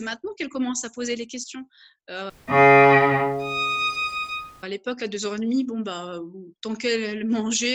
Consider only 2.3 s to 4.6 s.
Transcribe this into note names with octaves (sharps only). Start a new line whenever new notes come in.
C#3
D#6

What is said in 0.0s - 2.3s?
maintenant qu'elle commence à poser les questions. Euh,